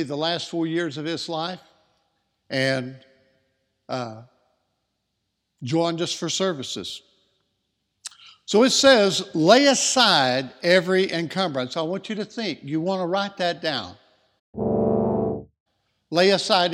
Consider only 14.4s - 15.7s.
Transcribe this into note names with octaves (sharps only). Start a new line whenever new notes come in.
D2 G2 A#2 A3